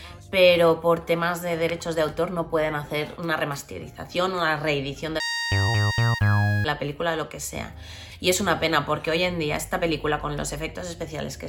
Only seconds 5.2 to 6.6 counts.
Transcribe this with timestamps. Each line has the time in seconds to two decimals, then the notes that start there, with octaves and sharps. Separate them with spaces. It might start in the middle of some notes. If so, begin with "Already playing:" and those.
Already playing: A#5
5.52 G2
5.68 A#2
5.74 G#2
5.98 A#2
6.21 G#2 G#5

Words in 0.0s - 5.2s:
pero por temas de derechos de autor no pueden hacer una remasterización, una reedición de